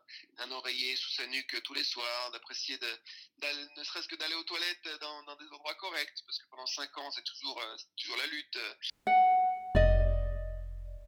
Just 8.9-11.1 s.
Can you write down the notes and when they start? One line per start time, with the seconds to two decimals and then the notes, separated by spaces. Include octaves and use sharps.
9.07 F#5
9.75 F1 D5 D#5